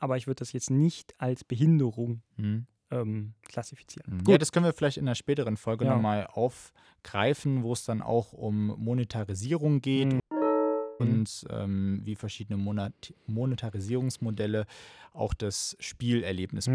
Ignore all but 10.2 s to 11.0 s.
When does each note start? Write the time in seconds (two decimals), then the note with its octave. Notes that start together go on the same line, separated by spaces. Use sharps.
10.31 D#4
10.37 C#5
10.42 A4